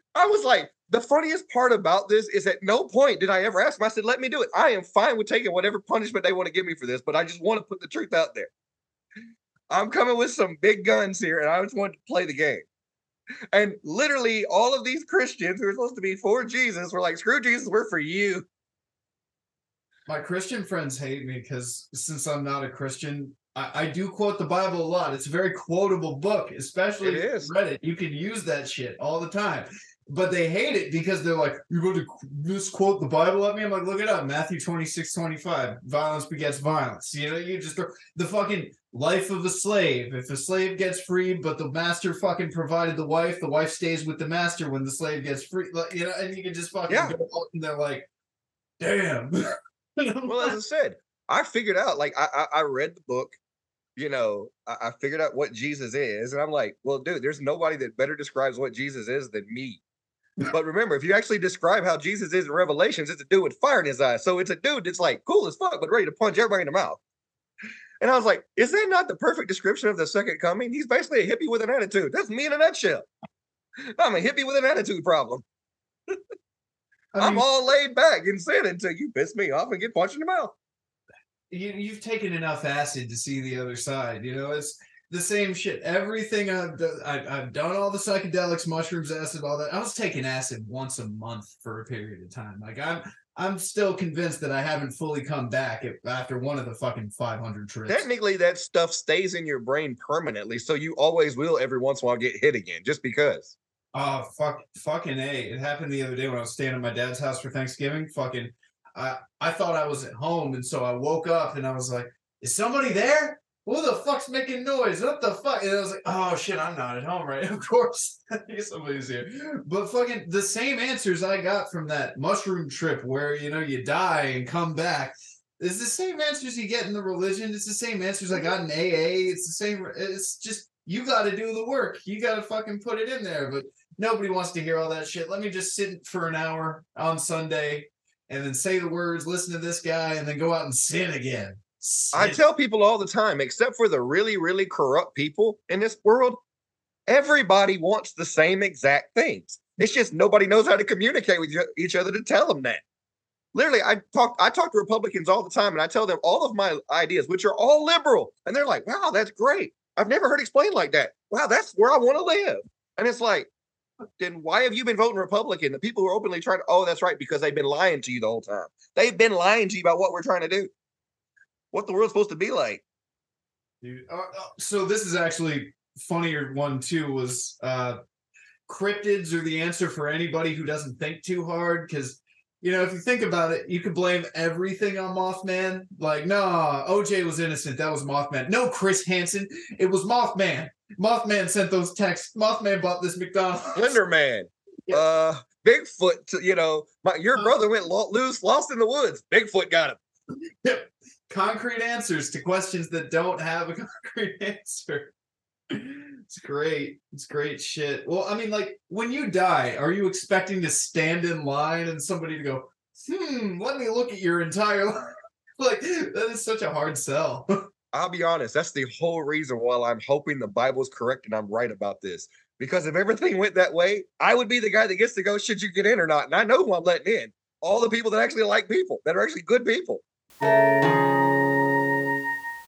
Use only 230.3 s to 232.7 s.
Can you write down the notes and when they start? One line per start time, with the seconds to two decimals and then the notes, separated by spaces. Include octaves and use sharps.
230.42 C#3 A3 A#4 A#5
230.82 D#3 F3 G#4